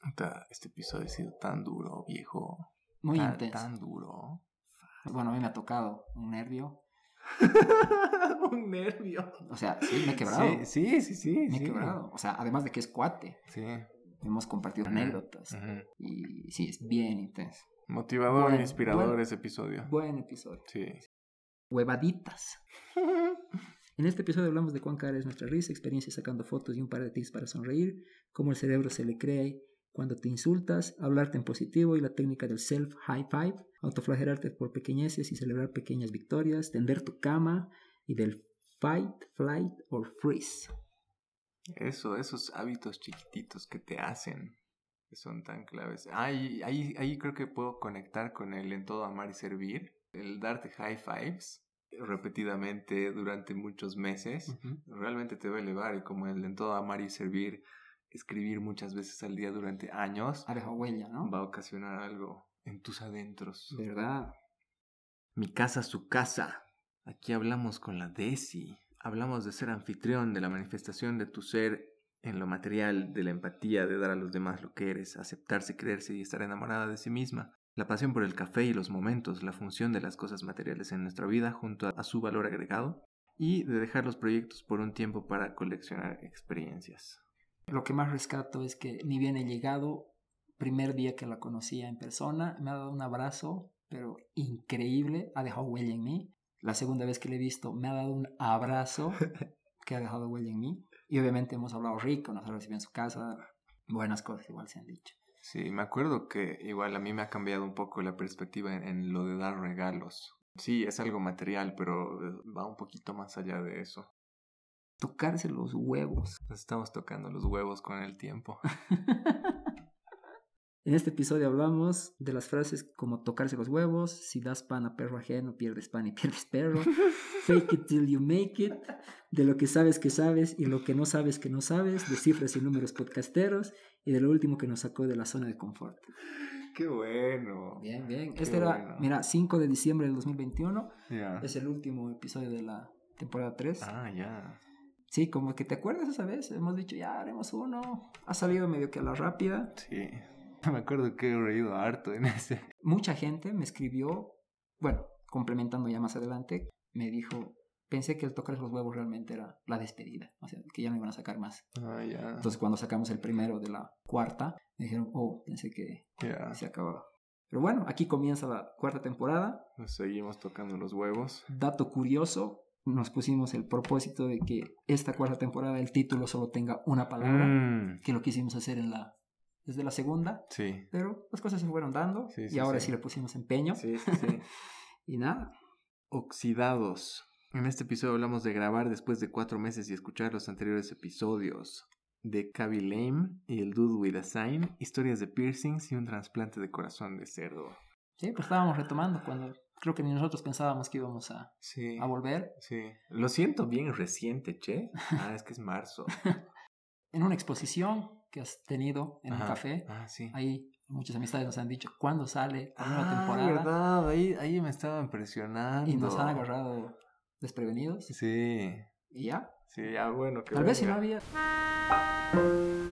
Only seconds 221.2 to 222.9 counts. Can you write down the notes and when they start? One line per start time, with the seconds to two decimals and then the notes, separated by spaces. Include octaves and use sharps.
221.34 D#4
221.90 G5 D#6
222.33 F3 C5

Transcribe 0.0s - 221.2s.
Este episodio ha sido tan duro, viejo. Muy tan, intenso. Tan duro. Bueno, a mí me ha tocado un nervio. Un nervio. O sea, sí, me he quebrado. Sí, sí, sí, sí. me he sí. quebrado. O sea, además de que es cuate, Sí. hemos compartido anécdotas. Y sí, es bien intenso. Motivador e inspirador ese episodio. Buen episodio. Sí. Huevaditas. En este episodio hablamos de cuán cara es nuestra risa, experiencias sacando fotos y un par de tips para sonreír, cómo el cerebro se le crea cuando te insultas, hablarte en positivo y la técnica del self high five, autoflagelarte por pequeñeces y celebrar pequeñas victorias, tender tu cama y del fight, flight or freeze. Eso, esos hábitos chiquititos que te hacen, que son tan claves. Ahí, ahí, ahí creo que puedo conectar con el en todo amar y servir. El darte high fives repetidamente durante muchos meses realmente te va a elevar y como el en todo amar y servir, escribir muchas veces al día durante años dejado huella, ¿no? va a ocasionar algo en tus adentros. ¿Verdad? Mi casa, su casa. Aquí hablamos con la Desi. Hablamos de ser anfitrión, de la manifestación de tu ser en lo material, de la empatía, de dar a los demás lo que eres, aceptarse, creerse y estar enamorada de sí misma. La pasión por el café y los momentos, la función de las cosas materiales en nuestra vida junto a su valor agregado y de dejar los proyectos por un tiempo para coleccionar experiencias. Lo que más rescato es que ni bien he llegado, primer día que la conocía en persona, me ha dado un abrazo, pero increíble, ha dejado huella en mí. La segunda vez que le he visto, me ha dado un abrazo que ha dejado huella en mí. Y obviamente hemos hablado rico, nos ha recibido en su casa, buenas cosas igual se han dicho. Sí, me acuerdo que igual a mí me ha cambiado un poco la perspectiva en, en lo de dar regalos. Sí, es algo material, pero va un poquito más allá de eso. Tocarse los huevos. Nos estamos tocando los huevos con el tiempo. En este episodio hablamos de las frases como tocarse los huevos, si das pan a perro ajeno, pierdes pan y pierdes perro, fake it till you make it, de lo que sabes que sabes y lo que no sabes que no sabes, de cifras y números podcasteros y de lo último que nos sacó de la zona de confort. ¡Qué bueno! Bien, bien. Qué Este era, mira, 5 de diciembre del 2021, Ya. es el último episodio de la temporada 3. Ah, ya. Sí, como que te acuerdas esa vez, hemos dicho ya haremos uno, ha salido medio que a la rápida. Sí. Me acuerdo que he reído harto en ese. mucha gente me escribió, bueno, complementando ya más adelante, me dijo, pensé que el tocar los huevos realmente era la despedida, o sea, que ya no iban a sacar más. Ah, ya. Entonces cuando sacamos el primero de la cuarta, me dijeron, oh, pensé que se acababa. Pero bueno, aquí comienza la cuarta temporada. Nos seguimos tocando los huevos. Dato curioso, nos pusimos el propósito de que esta cuarta temporada el título solo tenga una palabra, Mm, que lo quisimos hacer en la desde la segunda, Sí. pero las cosas se fueron dando Sí, y ahora sí. le pusimos empeño y nada, Oxidados. En este episodio hablamos de grabar después de cuatro meses y escuchar los anteriores episodios. de Kaby Lame y el Dude with a Sign, historias de piercings y un trasplante de corazón de cerdo. Sí, pues estábamos retomando cuando creo que ni nosotros pensábamos que íbamos a, Sí. a volver. Sí. Lo siento bien reciente, che. Ah, es que es marzo. En una exposición que has tenido en un Ajá. café, Ah, sí. ahí muchas amistades nos han dicho cuándo sale la nueva Ah, temporada verdad. Ahí, ahí me estaba impresionando. y nos han agarrado desprevenidos Sí. y ya. Sí, ya bueno. Que Tal vez si no venga.